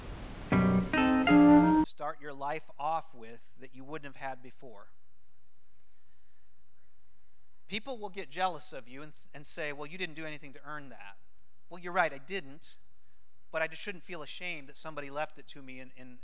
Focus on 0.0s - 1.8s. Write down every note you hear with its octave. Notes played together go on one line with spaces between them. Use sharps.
F#2 B2 G3
C4 D#4 A4
F3 D4 G#4 F5
D#4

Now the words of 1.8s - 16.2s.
start your life off with that you wouldn't have had before. People will get jealous of you and, and say, Well, you didn't do anything to earn that. Well, you're right, I didn't, but I just shouldn't feel ashamed that somebody left it to me in, in,